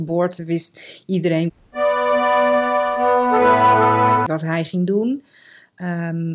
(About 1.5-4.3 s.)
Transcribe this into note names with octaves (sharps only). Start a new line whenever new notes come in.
B3 D5
B3
B3
B3
A4
A2 B4
B3 A4
B4
A4